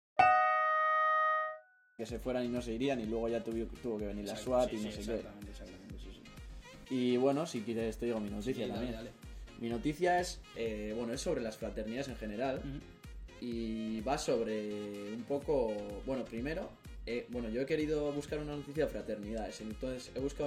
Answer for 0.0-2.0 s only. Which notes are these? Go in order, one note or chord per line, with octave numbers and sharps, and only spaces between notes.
D#5 F#5 E7